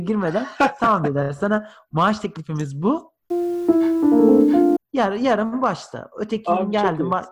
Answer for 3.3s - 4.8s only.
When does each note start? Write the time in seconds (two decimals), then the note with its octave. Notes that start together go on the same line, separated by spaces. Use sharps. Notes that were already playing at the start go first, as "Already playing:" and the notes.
Already playing: F4
3.68 E4
4.02 D4
4.11 A#3
4.19 A3
4.28 C4
4.37 D4
4.53 F4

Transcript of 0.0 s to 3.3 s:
girmeden tamam dediler sana maaş teklifimiz bu.